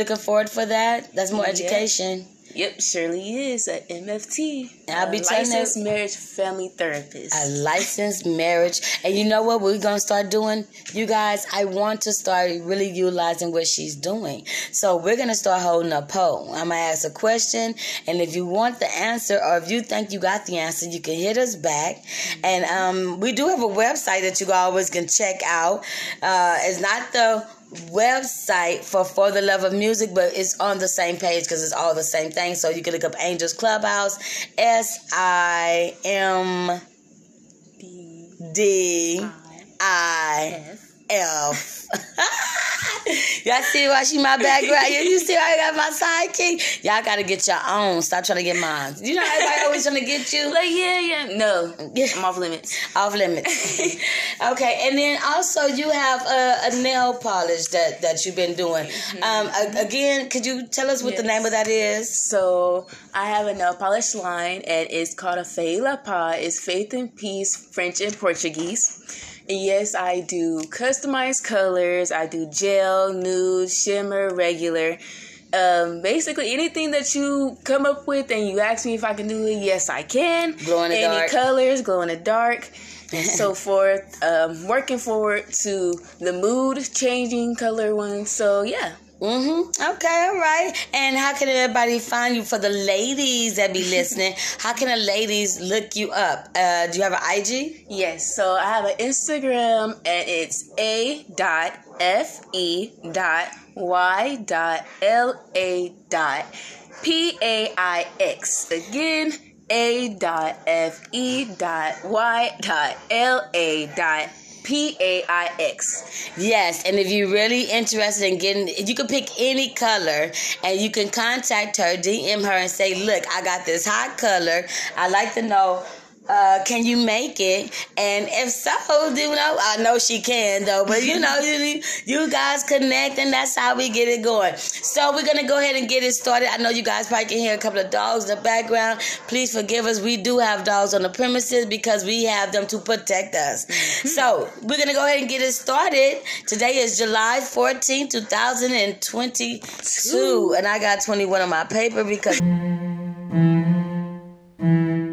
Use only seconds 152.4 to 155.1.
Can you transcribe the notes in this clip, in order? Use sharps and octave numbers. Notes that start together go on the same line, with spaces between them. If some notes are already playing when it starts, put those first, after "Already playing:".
Already playing: F3
E3
F3
E3